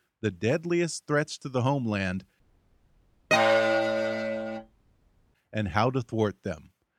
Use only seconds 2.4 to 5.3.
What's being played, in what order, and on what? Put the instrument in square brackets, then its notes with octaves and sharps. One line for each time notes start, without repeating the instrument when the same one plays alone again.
[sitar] A2 D#5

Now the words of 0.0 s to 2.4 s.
The Deadliest Threats to the Homeland